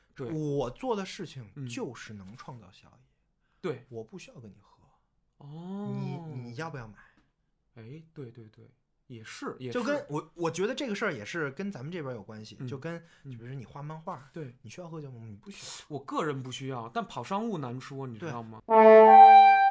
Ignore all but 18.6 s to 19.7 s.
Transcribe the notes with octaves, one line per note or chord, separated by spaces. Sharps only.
A3
G5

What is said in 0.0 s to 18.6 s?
对我做的事情嗯就是能创造效益，对我不需要跟你喝，哦，你你要不要买？哎，对对对，也是也是，就跟我我觉得这个事儿也是跟咱们这边有关系，嗯就跟比如说你画漫画，对你需要喝酒吗？你不需要，我个人不需要，但跑商务难说，你知对道吗？